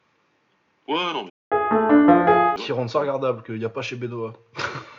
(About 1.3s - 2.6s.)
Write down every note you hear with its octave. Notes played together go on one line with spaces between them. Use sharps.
G#4
A3
D4
F3
G#4